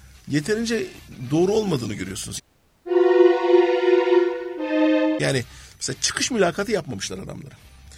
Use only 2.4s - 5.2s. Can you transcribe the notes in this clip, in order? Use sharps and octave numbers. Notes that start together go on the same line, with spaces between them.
F4 F#4 B4 A#5
D#4 C5 D#5 A5